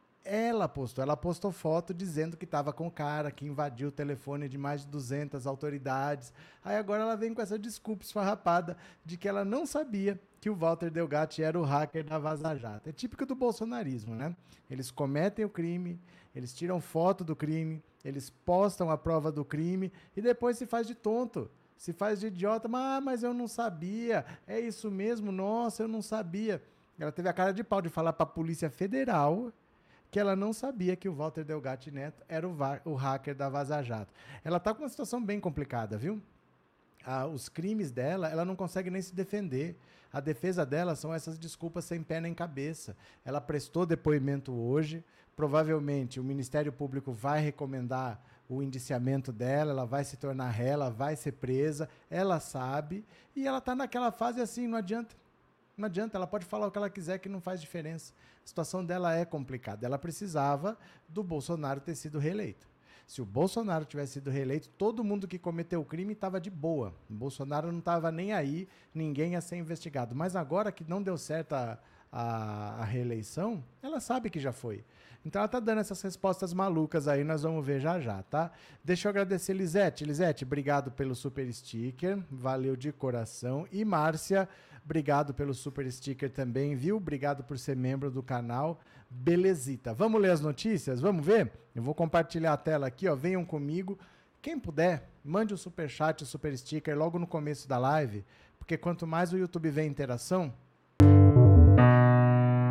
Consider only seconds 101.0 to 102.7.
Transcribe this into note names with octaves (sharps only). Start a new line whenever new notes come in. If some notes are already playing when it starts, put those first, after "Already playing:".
Already playing: G2 D3
B2
G2
E2
G2
B2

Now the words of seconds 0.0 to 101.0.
Ela postou, ela postou foto dizendo que estava com o cara que invadiu o telefone de mais de 200 autoridades. Aí agora ela vem com essa desculpa esfarrapada de que ela não sabia que o Walter Delgatti era o hacker da Vaza Jato. É típico do bolsonarismo, né? Eles cometem o crime, eles tiram foto do crime, eles postam a prova do crime e depois se faz de tonto se faz de idiota, mas, ah, mas eu não sabia, é isso mesmo, nossa, eu não sabia. Ela teve a cara de pau de falar para a Polícia Federal que ela não sabia que o Walter Delgatti Neto era o, o hacker da Vaza Jato. Ela está com uma situação bem complicada, viu? Ah, os crimes dela, ela não consegue nem se defender. A defesa dela são essas desculpas sem pé nem cabeça. Ela prestou depoimento hoje. Provavelmente o Ministério Público vai recomendar o indiciamento dela, ela vai se tornar ré, ela vai ser presa. Ela sabe. E ela está naquela fase assim, não adianta. Não adianta, ela pode falar o que ela quiser que não faz diferença. A situação dela é complicada. Ela precisava do Bolsonaro ter sido reeleito. Se o Bolsonaro tivesse sido reeleito, todo mundo que cometeu o crime estava de boa. O Bolsonaro não estava nem aí, ninguém ia ser investigado. Mas agora que não deu certo a, a, a reeleição, ela sabe que já foi. Então ela tá dando essas respostas malucas aí, nós vamos ver já já, tá? Deixa eu agradecer Lisete. Lisete, obrigado pelo super sticker, valeu de coração. E Márcia, obrigado pelo super sticker também, viu? Obrigado por ser membro do canal. Belezita. Vamos ler as notícias? Vamos ver? Eu vou compartilhar a tela aqui, ó. Venham comigo. Quem puder, mande o super chat, o super sticker logo no começo da live, porque quanto mais o YouTube vê interação,